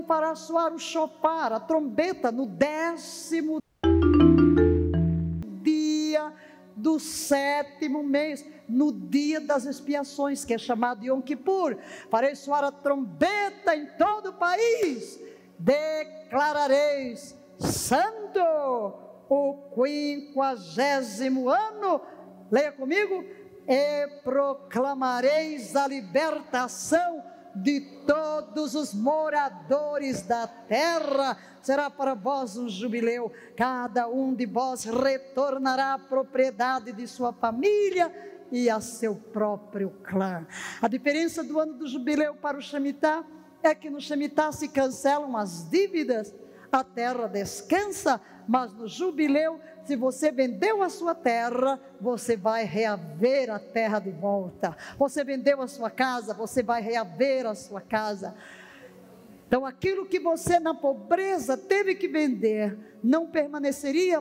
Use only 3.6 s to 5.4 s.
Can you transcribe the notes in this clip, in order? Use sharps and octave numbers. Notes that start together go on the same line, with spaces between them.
E2 E4 G4
D4 F4
D4
E3 C4 E4
D4 F4
E2 F4 A4
E3